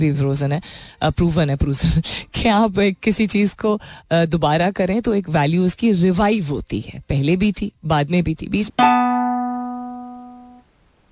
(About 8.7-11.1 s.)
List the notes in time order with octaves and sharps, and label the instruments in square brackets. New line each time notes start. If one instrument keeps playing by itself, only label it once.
[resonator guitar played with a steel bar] B3 A5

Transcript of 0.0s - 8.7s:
भी प्रोजन है अप्रूवन है प्रूजन कि आप किसी चीज़ को दोबारा करें तो एक वैल्यू उसकी रिवाइव होती है। पहले भी थी, बाद में भी थी। बीच